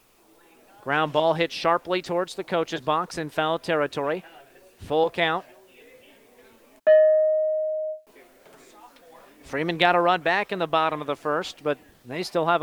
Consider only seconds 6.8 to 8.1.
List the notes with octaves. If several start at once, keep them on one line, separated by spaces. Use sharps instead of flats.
D#5